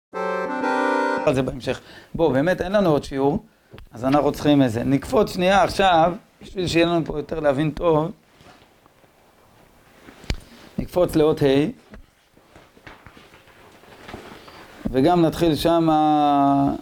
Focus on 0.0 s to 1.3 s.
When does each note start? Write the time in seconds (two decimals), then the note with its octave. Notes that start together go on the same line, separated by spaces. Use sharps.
0.14 F#3 G4 A4 C5
0.48 C4 D4
0.62 C4 D4 G4 A#4 B4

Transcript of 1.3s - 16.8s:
על זה בהמשך. בואו, באמת אין לנו עוד שיעור, אז אנחנו צריכים איזה. נקפוץ שנייה עכשיו, בשביל שיהיה לנו פה יותר להבין טוב. נקפוץ לאות ה' וגם נתחיל שם